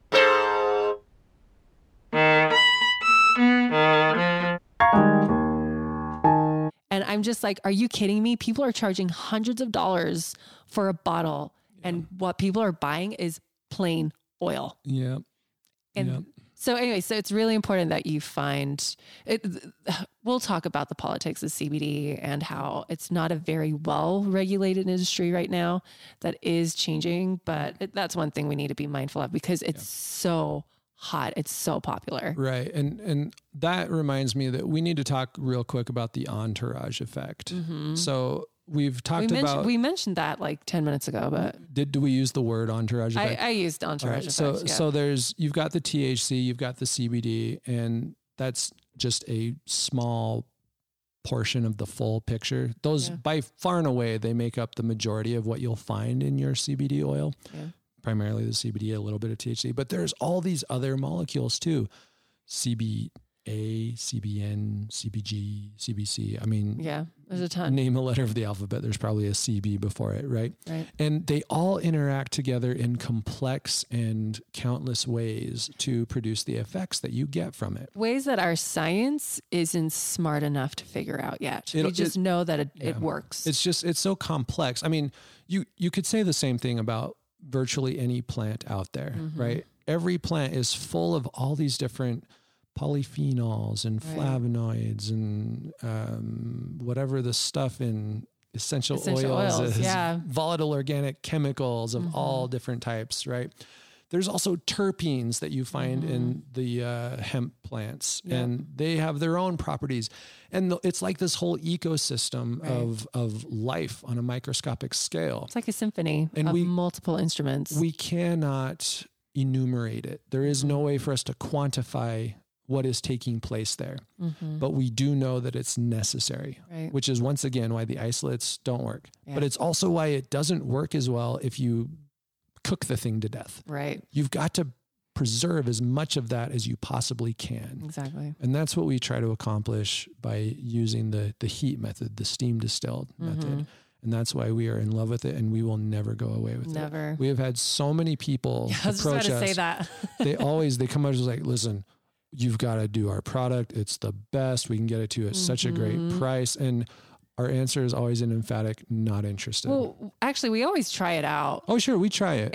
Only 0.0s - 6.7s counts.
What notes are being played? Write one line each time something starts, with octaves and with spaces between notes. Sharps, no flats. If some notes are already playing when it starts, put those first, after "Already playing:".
G#2 A4 C5
D#3
B5
E6
B3
D#3
F3
F5 A#5 C#6 G#6
D#3 G3 G#3
D#2
D#3 G#5 A5